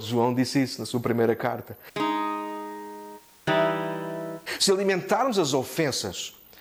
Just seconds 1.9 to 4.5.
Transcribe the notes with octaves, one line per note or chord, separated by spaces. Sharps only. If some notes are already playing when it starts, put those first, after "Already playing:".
G#3 D#4
E3 G3 D#4 E4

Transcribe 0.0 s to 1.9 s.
João disse isso na sua primeira carta.